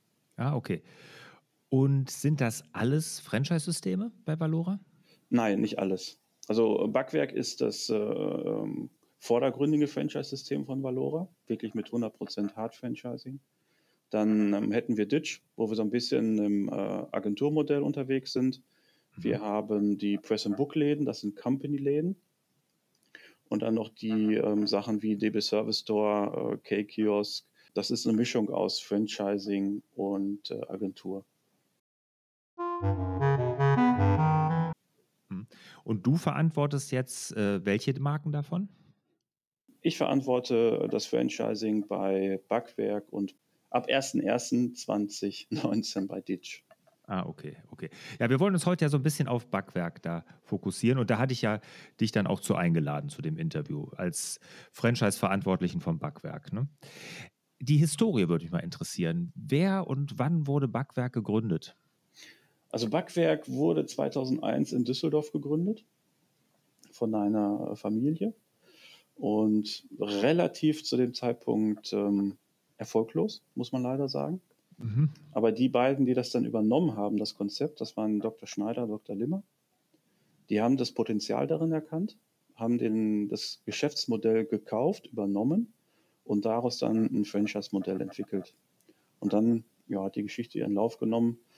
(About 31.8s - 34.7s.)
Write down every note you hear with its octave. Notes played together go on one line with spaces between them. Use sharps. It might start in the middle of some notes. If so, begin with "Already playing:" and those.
F4
G2
F#2
C#3
B2
C#3
B3
G2
D#3
E3